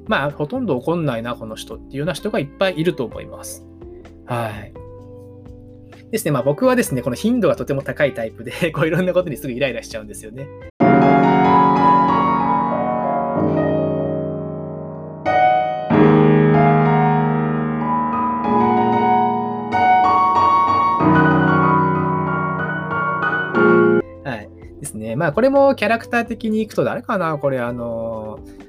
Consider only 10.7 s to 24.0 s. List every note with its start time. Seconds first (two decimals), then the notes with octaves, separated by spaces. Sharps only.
10.80 D#2 C#3 F#3 C#5 F5
11.01 F5 G#5
11.23 F#5 A#5
11.44 G#5 B5
11.76 G#5 B5
12.08 A#5 C#6
12.40 G#5 B5
12.71 D#5 F#5
13.03 C#5 F5
13.35 F#2 D#3 G#3 D#5
13.57 D#5
13.78 C#5
13.99 D#5
15.26 D#5 F#5
15.90 D#2 D#3 G#3
16.54 F5 G#5
16.85 F#5 A#5
17.81 G#5 B5
18.13 B5 D#6
18.44 A#2 G#3 G#5 B5
18.60 F#5 A#5
18.77 F#5 A#5
18.92 F#5 A#5
19.72 F#5 A#5
20.04 A#5 C#6
20.35 A#5 C#6
20.67 A#5 C#6
21.00 F#2 D#3 F#3 B5 D#6
21.15 D#6 F#6
21.31 D#6 F#6
21.47 C#6 F6
21.63 B5 D#6
21.95 B5 D#6
22.27 C#6 F6
22.59 D#6 F#6
22.91 C#6 F6
23.22 D#6 F#6
23.54 A#2 F3 G#3 C#6 F6